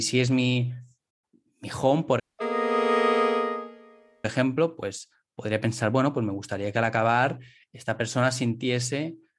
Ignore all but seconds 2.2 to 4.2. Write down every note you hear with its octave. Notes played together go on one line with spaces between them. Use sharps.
A#3 B3 G#4 A4 D#5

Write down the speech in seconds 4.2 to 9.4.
ejemplo, pues podría pensar, bueno, pues me gustaría que al acabar esta persona sintiese